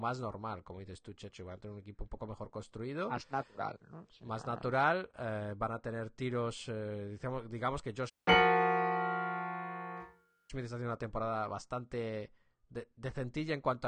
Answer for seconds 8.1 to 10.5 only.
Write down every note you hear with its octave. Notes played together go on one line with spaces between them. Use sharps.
F3 F#4 A#4 C7 C#7 F#7